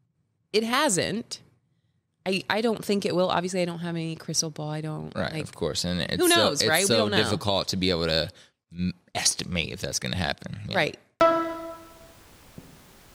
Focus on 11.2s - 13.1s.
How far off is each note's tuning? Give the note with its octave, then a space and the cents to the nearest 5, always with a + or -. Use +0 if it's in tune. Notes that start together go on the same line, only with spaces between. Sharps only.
E4 +0 E5 +0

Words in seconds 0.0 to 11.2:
It hasn't. I, I don't think it will. Obviously, I don't have any crystal ball. I don't. Right, like, of course, and it's who knows, so, right? It's we so don't know. difficult to be able to estimate if that's going to happen. Yeah. Right.